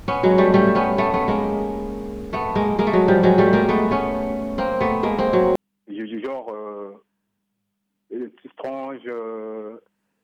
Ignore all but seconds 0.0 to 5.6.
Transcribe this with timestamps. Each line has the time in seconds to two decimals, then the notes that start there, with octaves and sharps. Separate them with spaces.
0.08 B3 C#4
0.23 F#3 G#3
0.38 G3 A3
0.54 G3 A3
0.75 B3 C#4
0.98 A3 B3
1.14 A3 B3
1.28 G#3 A#3
2.33 A3 B3
2.55 G#3 A#3
2.79 G#3 A#3
2.87 A3
2.93 F#3 G#3
3.08 F3 G3
3.23 F#3 G#3
3.38 G3 A3
3.53 G#3 A#3
3.69 A3 B3
3.91 B3 C#4
4.58 A#3 C4
4.81 A3 B3
5.03 G#3 A#3
5.18 A#3 C4
5.33 F#3